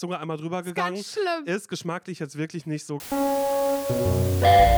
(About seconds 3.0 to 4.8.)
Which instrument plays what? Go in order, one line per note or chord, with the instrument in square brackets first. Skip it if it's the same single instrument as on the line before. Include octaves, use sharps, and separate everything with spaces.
[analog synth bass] C#4
B2
F#2
[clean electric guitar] B4 D5 F5
[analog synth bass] A1